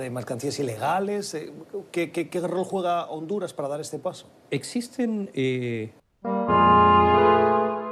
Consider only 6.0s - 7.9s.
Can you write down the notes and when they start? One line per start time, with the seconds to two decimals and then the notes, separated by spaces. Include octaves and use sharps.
6.25 G3 A#3
6.48 F2 A#2 G#3 F4 G#4
7.14 A3 B4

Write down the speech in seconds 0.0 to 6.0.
de mercancías ilegales. Eh, ¿Qué, rol juega Honduras para dar este paso? Existen eh,